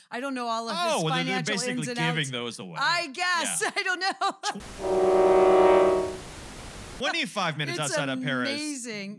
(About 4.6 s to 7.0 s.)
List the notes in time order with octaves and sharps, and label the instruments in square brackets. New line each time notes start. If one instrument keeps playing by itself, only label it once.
[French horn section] A#2 F#3 G3 D#4 E4 F#4